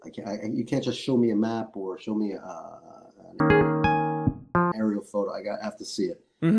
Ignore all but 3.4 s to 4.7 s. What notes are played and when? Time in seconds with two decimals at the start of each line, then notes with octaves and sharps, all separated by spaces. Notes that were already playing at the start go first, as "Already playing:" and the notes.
Already playing: D#3 A#3 C#4
3.50 G#4
3.84 G#5
4.55 F3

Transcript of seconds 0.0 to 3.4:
I can't, I, you can't just show me a map or show me a, an